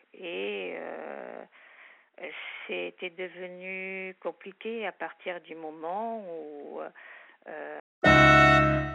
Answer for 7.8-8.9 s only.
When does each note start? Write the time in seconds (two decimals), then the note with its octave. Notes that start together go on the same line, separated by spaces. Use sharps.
8.04 C#2 D#4 F#4 E5 F#5 E6